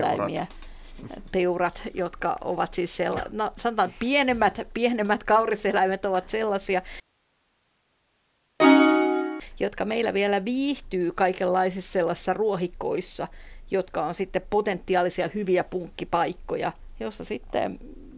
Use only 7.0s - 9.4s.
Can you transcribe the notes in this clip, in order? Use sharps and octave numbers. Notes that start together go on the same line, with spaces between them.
C#4 D#4 F#4 D#5